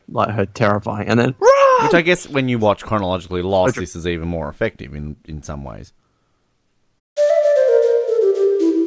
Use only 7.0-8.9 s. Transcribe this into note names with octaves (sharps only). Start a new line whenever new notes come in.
D5
E5
D5
C5
A#4
A#4
A4
G4
G4
E4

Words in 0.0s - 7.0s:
Like her terrifying, and then which I guess when you watch chronologically Lost this is even more effective in in some ways